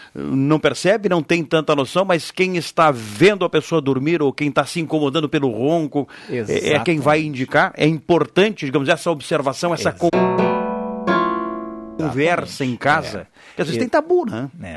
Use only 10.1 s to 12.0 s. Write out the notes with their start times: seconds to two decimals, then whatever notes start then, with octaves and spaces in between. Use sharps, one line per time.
10.13 B2 F#3 A3
10.38 G3 A3 B3
11.07 C#4 E4 F4 C#5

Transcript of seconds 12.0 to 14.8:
conversa em casa. É. Porque às vezes E- tem tabu, né?